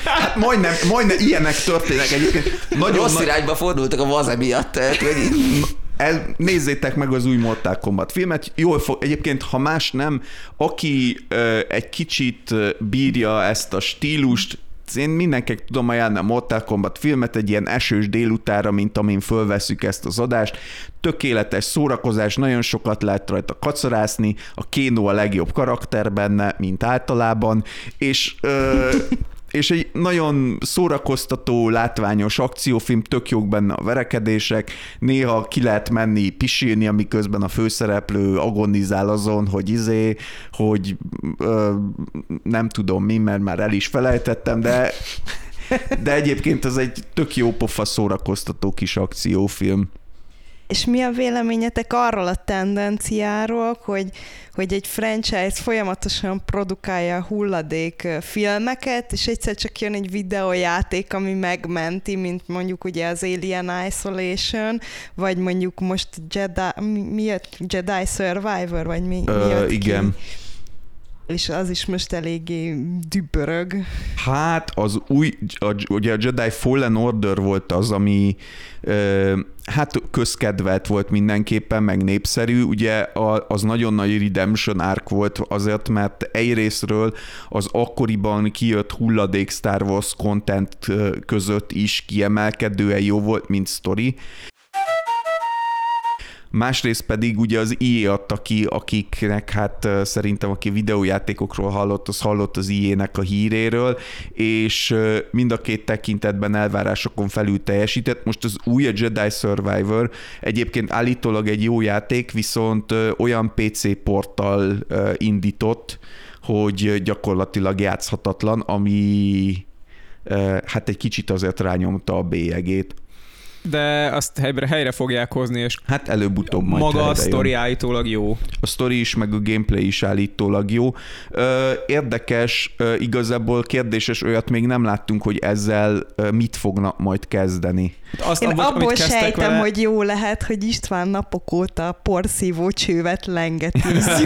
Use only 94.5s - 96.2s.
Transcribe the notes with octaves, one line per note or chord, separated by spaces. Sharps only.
G5
E5
A#5
E5
A#5
A#5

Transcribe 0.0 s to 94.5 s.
Hát majdnem, majdnem ilyenek történnek egyébként. Nagyon Rossz nagy... irányba fordultak a vaze miatt, tehát el, nézzétek meg az új Mortal Kombat filmet, jól fog, egyébként ha más nem, aki ö, egy kicsit bírja ezt a stílust, én mindenkinek tudom ajánlani a Mortal Kombat filmet egy ilyen esős délutára, mint amin fölveszük ezt az adást. Tökéletes szórakozás, nagyon sokat lehet rajta kacarászni, a Kéno a legjobb karakter benne, mint általában, és ö, és egy nagyon szórakoztató, látványos akciófilm, tök jók benne a verekedések, néha ki lehet menni pisilni, amiközben a főszereplő agonizál azon, hogy izé, hogy ö, nem tudom mi, mert már el is felejtettem, de de egyébként ez egy tök jó pofa szórakoztató kis akciófilm. És mi a véleményetek arról a tendenciáról, hogy, hogy egy franchise folyamatosan produkálja hulladék filmeket, és egyszer csak jön egy videójáték, ami megmenti, mint mondjuk ugye az Alien Isolation, vagy mondjuk most Jedi, mi, jött? Jedi Survivor, vagy mi, mi jött Igen. Ki? És az is most eléggé dübörög. Hát az új, a, ugye a Jedi Fallen Order volt az, ami ö, hát közkedvelt volt mindenképpen, meg népszerű. Ugye az nagyon nagy redemption arc volt azért, mert egyrésztről az akkoriban kijött hulladék Star Wars content között is kiemelkedően jó volt, mint sztori